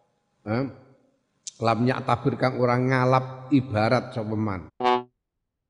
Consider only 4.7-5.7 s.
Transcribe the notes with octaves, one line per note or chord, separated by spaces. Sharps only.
B2